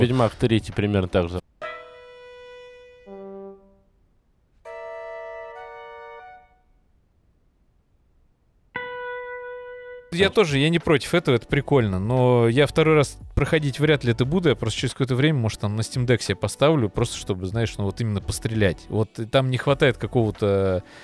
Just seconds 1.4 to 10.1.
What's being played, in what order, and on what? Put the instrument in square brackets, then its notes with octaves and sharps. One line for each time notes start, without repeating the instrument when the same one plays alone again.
[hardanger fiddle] B4 [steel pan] D#5 E5
[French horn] G3
[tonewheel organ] A#4 D5 [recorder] E5
[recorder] F#5
[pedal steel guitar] B4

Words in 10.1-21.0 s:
Я тоже, я не против этого, это прикольно. Но я второй раз проходить вряд ли это буду. Я просто через какое-то время, может, там на Steam Deck себе поставлю, просто чтобы, знаешь, ну вот именно пострелять. Вот там не хватает какого-то